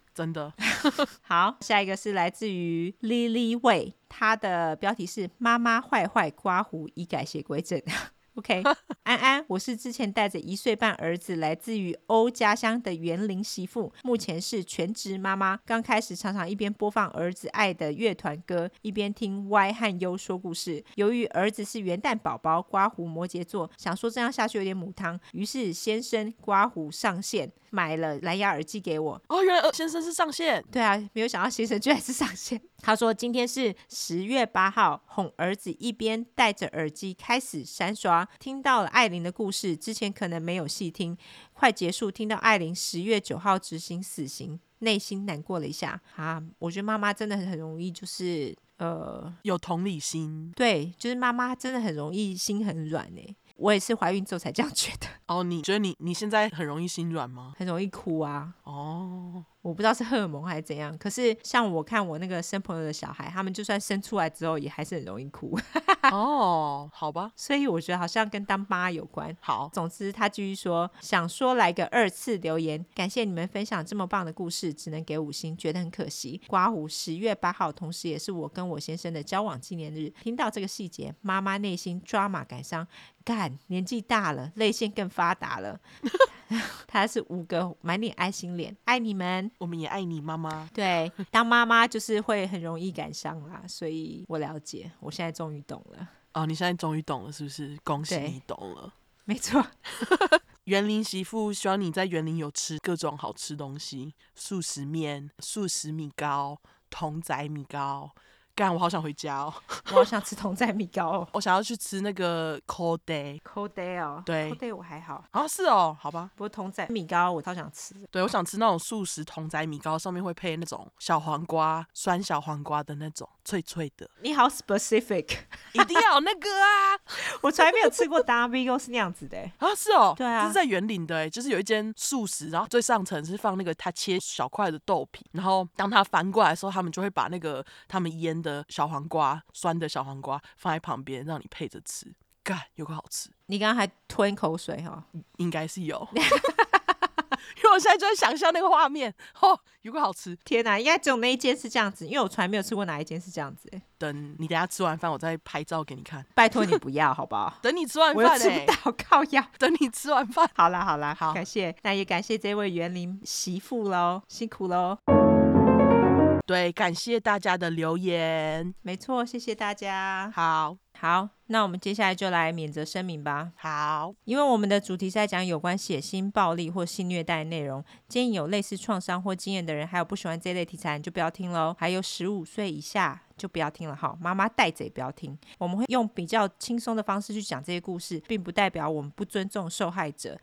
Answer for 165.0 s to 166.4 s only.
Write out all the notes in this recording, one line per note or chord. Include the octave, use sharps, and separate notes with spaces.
F2 D#3 A3 C#5
F2 C#3 F#3 A3
C5
C#5
A#4
F#2 C#3 F#3 F#4
D#4